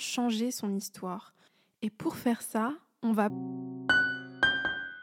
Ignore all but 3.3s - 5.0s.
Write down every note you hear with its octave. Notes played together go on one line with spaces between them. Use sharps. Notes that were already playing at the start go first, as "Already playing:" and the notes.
Already playing: C3 F#3
F#6
G6
G6